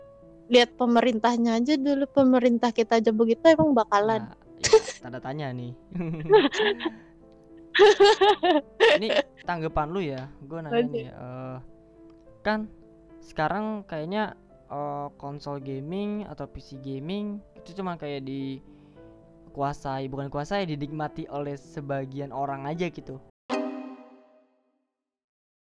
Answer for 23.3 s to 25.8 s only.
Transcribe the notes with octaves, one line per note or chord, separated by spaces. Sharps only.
B3 C4 D4 G4 D#5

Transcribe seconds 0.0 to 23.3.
lihat pemerintahnya aja dulu pemerintah kita aja begitu emang bakalan. nah, iya. tanda tanya nih. Ini tanggapan lu ya, gue nanya nih. eh, kan sekarang kayaknya eh, konsol gaming atau PC gaming itu cuma kayak dikuasai, bukan kuasai, dinikmati oleh sebagian orang aja gitu.